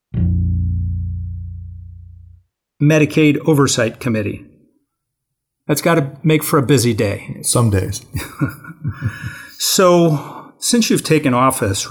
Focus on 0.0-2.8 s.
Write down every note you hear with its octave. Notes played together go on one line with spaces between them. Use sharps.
A#1 F2